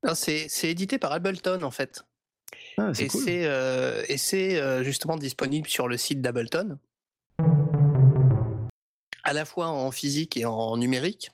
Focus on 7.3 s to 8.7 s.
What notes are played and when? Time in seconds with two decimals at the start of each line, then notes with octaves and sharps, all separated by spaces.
7.39 E3
7.46 D3
7.74 D3
7.95 C3
8.02 D3
8.16 C3
8.30 A2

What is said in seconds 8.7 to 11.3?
à la fois en physique et en numérique.